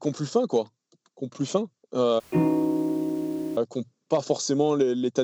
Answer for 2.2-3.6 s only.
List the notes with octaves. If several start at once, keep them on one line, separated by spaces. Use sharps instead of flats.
E3 C#4 D#4 F#4